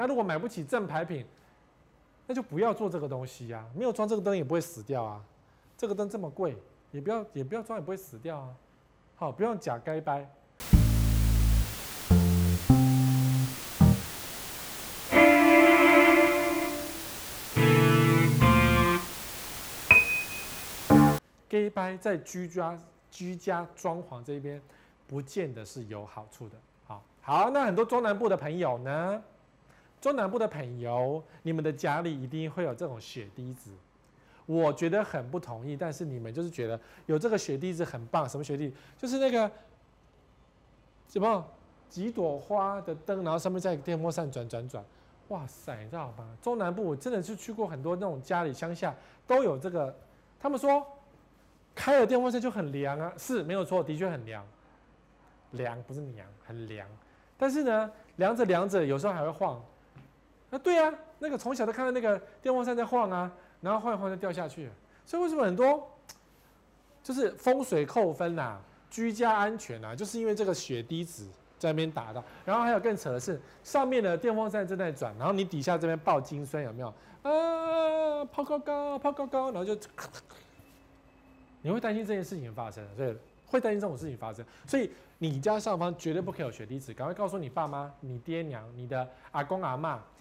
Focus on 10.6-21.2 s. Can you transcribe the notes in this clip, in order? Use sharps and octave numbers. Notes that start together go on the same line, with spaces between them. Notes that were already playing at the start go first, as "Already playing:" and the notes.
A1
F2 F3
C3 C4
D#2 A#2 D#3 G3
D4 E4 F4
B2 D3 E3 A#3 A4
D2 A#2 F3 F4 C6 D6
D#7
D2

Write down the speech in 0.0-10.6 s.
那如果买不起正牌品，那就不要做这个东西呀、啊，没有装这个灯也不会死掉啊。这个灯这么贵，也不要也不要装，也不会死掉啊。好，不用假该掰，